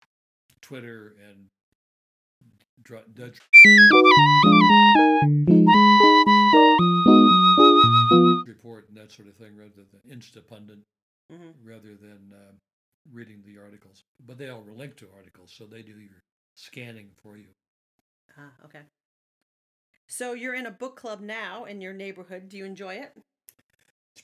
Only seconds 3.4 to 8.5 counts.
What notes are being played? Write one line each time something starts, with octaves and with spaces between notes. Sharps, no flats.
D7
G#3 B6
G#6
D#4 F#4 B4 D6
D6
B5
D3 A#5
B5
F3 G#3 D4 F4 D#6
D6
B5
G#3 A#5
D#4 A#4 G#5
D3
F3 G#3 D#4
A#5
G#3 B5
D#4 G#4
G#3 B5
D#4 A#4 D5 A#5
F3 D#6
G#3 B3 D#4 F#4
F#3
D4 F4 G#4
A#2
F3 B3 F4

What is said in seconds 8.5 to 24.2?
Report and that sort of thing rather than Instapundit, Mm-hmm. rather than uh, reading the articles. But they all link to articles, so they do your scanning for you. Ah, okay. So you're in a book club now in your neighborhood. Do you enjoy it? It's